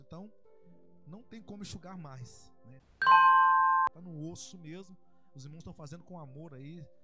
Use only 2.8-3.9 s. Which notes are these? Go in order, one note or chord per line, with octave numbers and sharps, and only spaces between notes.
A5 C6 G6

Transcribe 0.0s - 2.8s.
Então, não tem como enxugar mais, né?